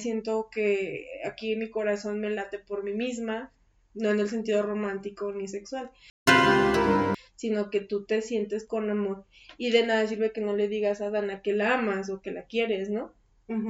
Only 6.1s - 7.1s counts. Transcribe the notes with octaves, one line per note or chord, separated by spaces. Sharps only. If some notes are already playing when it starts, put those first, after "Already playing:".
C3 F4 B4 C5
C#2 G4
E4 A#4
G2 A#4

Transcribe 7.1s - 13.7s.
sino que tú te sientes con amor y de nada sirve que no le digas a Dana que la amas o que la quieres, ¿no?